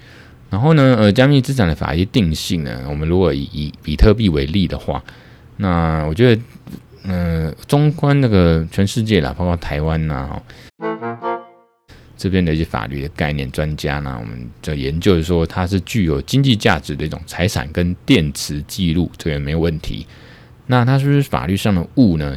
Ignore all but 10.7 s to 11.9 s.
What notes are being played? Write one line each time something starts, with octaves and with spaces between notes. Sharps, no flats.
E3 A3
A#2
F3 A#3